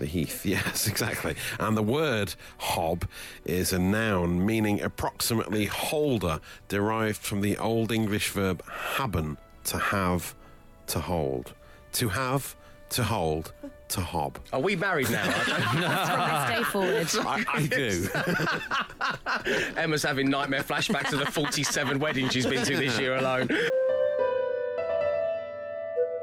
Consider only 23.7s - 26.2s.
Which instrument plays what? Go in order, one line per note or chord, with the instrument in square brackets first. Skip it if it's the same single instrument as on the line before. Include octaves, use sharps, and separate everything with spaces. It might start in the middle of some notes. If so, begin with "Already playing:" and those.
Already playing: [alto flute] C5
[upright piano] D5
B4
E5
D5
E5
[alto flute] B4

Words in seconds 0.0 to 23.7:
The heath, yes, exactly. And the word hob is a noun meaning approximately holder, derived from the Old English verb haben, to have, to hold. To have, to hold, to hob. Are we married now? From this day forward. I, I do. Emma's having nightmare flashbacks of the 47 weddings she's been to this year alone.